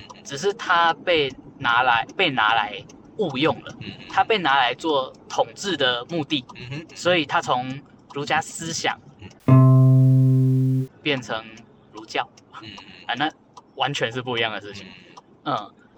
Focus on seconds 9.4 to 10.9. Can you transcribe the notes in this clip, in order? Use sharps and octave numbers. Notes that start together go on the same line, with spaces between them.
C3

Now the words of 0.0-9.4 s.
只是他被拿来被拿来误用了，他被拿来做统治的目的，所以他从儒家思想嗯。